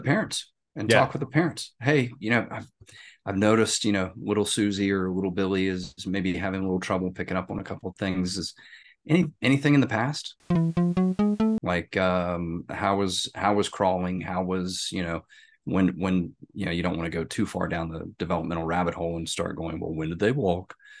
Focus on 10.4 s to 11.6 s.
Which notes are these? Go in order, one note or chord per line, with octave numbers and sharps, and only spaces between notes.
F3
E3
F3
F#3
G#3
A3